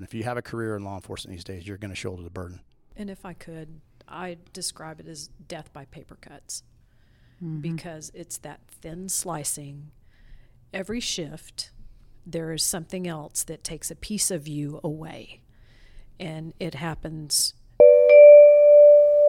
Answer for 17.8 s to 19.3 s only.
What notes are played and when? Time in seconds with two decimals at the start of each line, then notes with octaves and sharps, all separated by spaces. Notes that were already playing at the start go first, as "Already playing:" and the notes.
Already playing: B4 D5
18.09 D5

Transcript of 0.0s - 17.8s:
If you have a career in law enforcement these days, you're going to shoulder the burden. And if I could, I describe it as death by paper cuts because it's that thin slicing. Every shift, there is something else that takes a piece of you away. And it happens